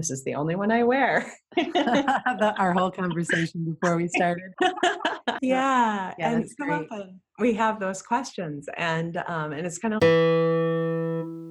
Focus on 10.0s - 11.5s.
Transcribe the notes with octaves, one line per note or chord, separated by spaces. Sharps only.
E3